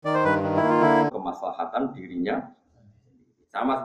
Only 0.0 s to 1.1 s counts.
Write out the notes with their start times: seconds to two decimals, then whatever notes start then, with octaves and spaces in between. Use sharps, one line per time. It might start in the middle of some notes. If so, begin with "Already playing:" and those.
0.05 D#3 D5
0.14 C5
0.24 G2 B4
0.43 D#3
0.56 E4
0.62 A#3
0.69 F4
0.80 D3 E4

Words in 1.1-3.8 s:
kemaslahatan dirinya. Sama